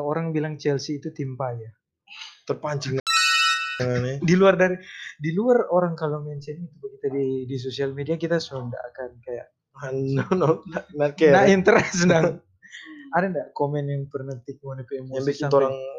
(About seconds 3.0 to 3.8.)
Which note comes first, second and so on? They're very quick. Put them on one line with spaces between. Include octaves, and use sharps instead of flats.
E6 A#6 D#7 F#6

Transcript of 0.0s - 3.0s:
orang bilang Chelsea itu tim payah. Terpancing